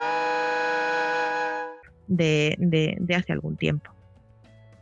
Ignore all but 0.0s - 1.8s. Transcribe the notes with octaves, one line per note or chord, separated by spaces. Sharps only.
D#4 B4 G#5